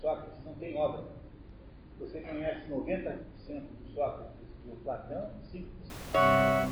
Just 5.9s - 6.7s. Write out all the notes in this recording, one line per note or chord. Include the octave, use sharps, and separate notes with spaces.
G2 C3 C#5 E5 F#5